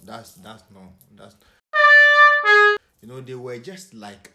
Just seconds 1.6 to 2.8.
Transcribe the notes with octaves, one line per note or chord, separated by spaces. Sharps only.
D5
G#4